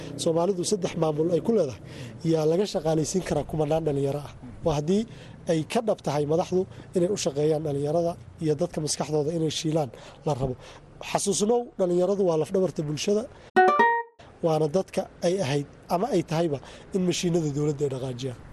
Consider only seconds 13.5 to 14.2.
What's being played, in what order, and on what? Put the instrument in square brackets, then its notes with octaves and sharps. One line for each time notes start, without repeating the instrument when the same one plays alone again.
[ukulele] F#4
D5
A#4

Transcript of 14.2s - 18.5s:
waana dadka ay ahayd ama ay tahayba in mashiinada dowladda ay dhaqaajiyaan.